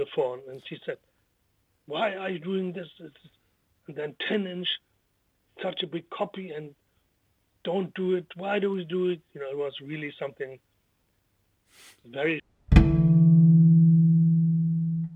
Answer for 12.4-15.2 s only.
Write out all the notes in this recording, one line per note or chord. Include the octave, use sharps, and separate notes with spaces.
D3 E3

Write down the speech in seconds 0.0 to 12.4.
the phone, and she said, "Why are you doing this?" And then ten inch, such a big copy, and don't do it. Why do we do it? You know, it was really something very